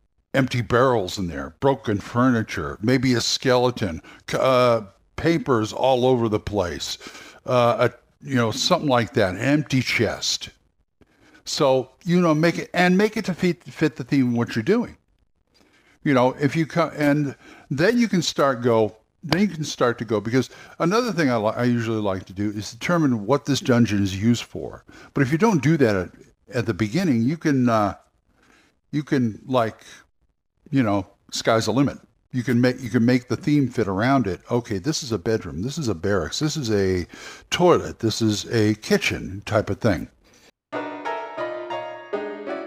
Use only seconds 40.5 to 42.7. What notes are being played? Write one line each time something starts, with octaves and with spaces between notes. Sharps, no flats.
D4 D#4 F#4 A#4 B4 A5
A4 A#4 E5 G#5 A#5
D#4 F4 D5 D#5 B5
C#5 D#5 F5 A#5
G#3 D4 D#4 G4
C#4 E4 F#4 D5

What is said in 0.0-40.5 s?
empty barrels in there, broken furniture, maybe a skeleton, uh, papers all over the place, uh, a, you know, something like that, empty chest. So, you know, make it and make it to fit, fit the theme of what you're doing. You know, if you come and then you can start go, then you can start to go because another thing I, li- I usually like to do is determine what this dungeon is used for. But if you don't do that at, at the beginning, you can, uh, you can like, you know, sky's the limit. You can make you can make the theme fit around it. Okay, this is a bedroom. This is a barracks. This is a toilet. This is a kitchen type of thing.